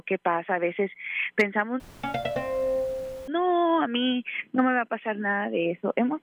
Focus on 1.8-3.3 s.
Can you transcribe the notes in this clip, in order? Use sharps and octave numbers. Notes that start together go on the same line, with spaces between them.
C#4
F5
E5
C4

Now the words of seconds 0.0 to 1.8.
que pasa. A veces pensamos,